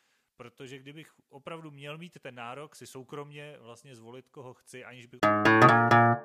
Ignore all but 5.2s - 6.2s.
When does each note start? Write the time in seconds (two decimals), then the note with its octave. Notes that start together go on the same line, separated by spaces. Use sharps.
5.23 G#2
5.45 A2
5.62 B2
5.69 A#2
5.91 A#2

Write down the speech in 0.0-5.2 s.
Protože kdybych opravdu měl mít ten nárok si soukromně vlastně zvolit, koho chci, aniž bych